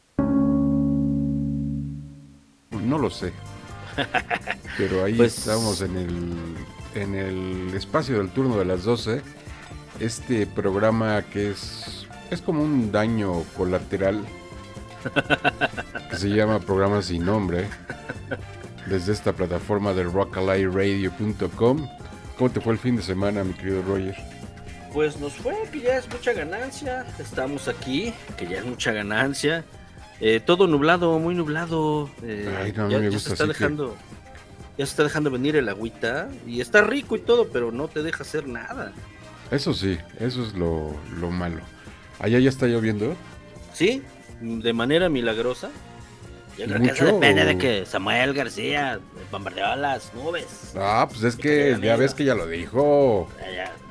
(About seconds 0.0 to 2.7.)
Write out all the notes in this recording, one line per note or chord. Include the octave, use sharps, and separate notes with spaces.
D2 C#4